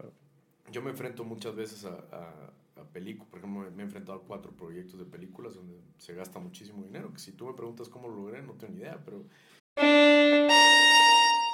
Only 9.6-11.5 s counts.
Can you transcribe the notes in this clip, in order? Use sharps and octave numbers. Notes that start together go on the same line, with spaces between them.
D4
A#5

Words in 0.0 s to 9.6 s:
Yo me enfrento muchas veces a, a, películas, por ejemplo, me he enfrentado a cuatro proyectos de películas donde se gasta muchísimo dinero, que si tú me preguntas cómo lo logré, no tengo ni idea, pero,